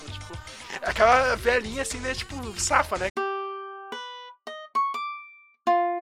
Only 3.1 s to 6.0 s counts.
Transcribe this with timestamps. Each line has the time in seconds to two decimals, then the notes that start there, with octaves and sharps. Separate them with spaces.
3.17 G4
3.92 B4
4.47 D#5
4.75 C#6
4.94 D6
5.67 F4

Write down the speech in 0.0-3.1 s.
Tipo, aquela velhinha assim, né? Tipo, safa, né?